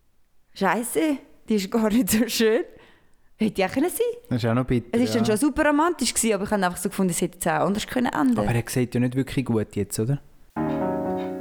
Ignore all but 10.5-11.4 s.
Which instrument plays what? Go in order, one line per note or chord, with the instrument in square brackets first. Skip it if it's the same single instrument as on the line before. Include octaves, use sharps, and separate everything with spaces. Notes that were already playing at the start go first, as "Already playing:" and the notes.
[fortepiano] D#2 [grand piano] D#4
[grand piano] C#4
[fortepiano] F#3 [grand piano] D#4
[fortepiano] F#3 [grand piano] F#4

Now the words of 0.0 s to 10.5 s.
Scheiße, die ist gar nicht so schön. Hätte ja können sein. Das ist auch noch bitter. Es war ja. dann schon super romantisch, gewesen, aber ich habe einfach so gefunden, es hätte jetzt auch anders können enden Aber er sieht ja nicht wirklich gut jetzt, oder?